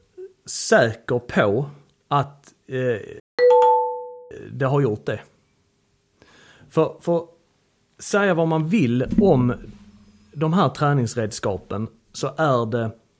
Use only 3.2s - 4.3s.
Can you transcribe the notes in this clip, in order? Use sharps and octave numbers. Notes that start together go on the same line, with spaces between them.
B4
A5
A5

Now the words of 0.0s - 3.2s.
säker på att eh,